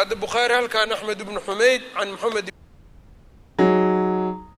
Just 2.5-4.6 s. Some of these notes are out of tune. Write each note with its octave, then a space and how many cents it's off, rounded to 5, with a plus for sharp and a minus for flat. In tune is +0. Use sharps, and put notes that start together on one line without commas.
F#3 +0 D#4 +5 G#4 +0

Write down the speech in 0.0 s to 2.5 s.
hadda bukhaari halkan axmed bnu xumeyd can moxamed